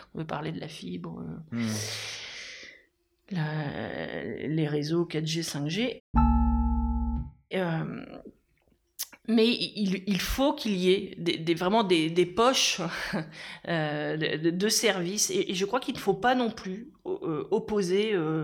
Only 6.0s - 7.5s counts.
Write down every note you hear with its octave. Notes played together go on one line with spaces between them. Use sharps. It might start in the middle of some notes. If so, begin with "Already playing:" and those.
G1 C2 A#3 G#5 A5 E6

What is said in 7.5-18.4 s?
Euh, mais il, faut qu'il y ait vraiment des, poches euh, de, services. Et, je crois qu'il ne faut pas non plus euh, opposer